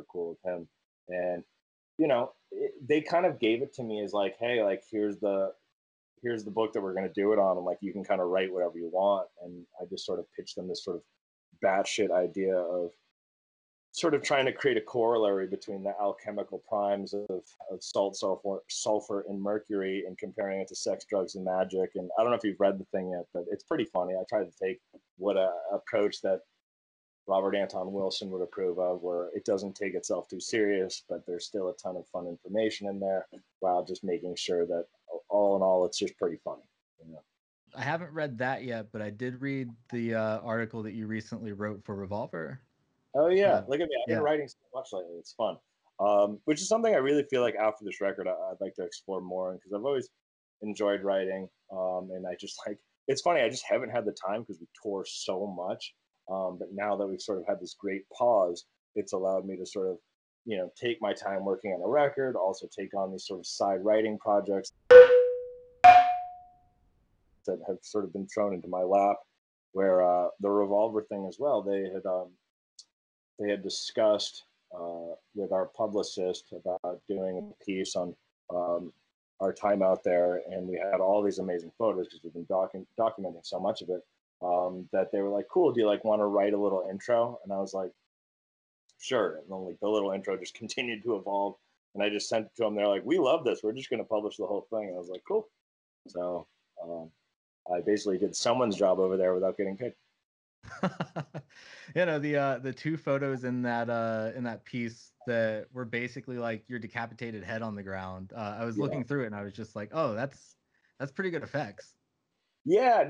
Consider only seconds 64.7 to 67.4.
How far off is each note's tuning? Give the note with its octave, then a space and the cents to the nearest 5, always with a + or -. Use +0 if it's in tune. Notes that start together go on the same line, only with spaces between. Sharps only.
B4 +0
F#5 -45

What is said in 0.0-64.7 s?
cool of him. And you know, it, they kind of gave it to me as like, hey, like here's the here's the book that we're going to do it on, and like you can kind of write whatever you want. And I just sort of pitched them this sort of batshit idea of sort of trying to create a corollary between the alchemical primes of, of salt, sulfur, sulfur, and mercury, and comparing it to sex, drugs, and magic. And I don't know if you've read the thing yet, but it's pretty funny. I tried to take what a approach that Robert Anton Wilson would approve of, where it doesn't take itself too serious, but there's still a ton of fun information in there, while just making sure that all in all, it's just pretty funny. You know? I haven't read that yet, but I did read the uh, article that you recently wrote for Revolver. Oh yeah, look at me! I've been writing so much lately. It's fun, um, which is something I really feel like after this record, I, would like to explore more because I've always enjoyed writing, um, and I just like it's funny. I just haven't had the time because we tour so much. Um, but now that we've sort of had this great pause, it's allowed me to sort of you know take my time working on a record, also take on these sort of side writing projects